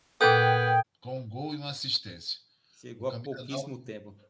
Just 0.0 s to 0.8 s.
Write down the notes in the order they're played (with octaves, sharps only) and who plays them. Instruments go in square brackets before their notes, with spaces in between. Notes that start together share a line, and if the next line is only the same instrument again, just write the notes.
[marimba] A#2 A4 [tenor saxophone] B3 [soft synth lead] G5 [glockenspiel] D#6 G6 G#6